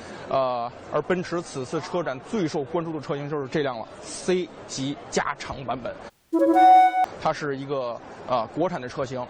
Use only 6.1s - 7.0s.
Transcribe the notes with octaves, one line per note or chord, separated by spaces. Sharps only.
E4
C#5
E4
F#5